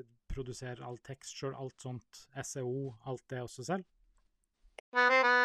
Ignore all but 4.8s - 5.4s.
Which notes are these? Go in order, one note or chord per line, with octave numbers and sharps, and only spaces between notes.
B3
C4
B3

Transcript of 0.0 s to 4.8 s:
Produserer all tekst sjøl? Alt sånt? SEO? Alt det også selv?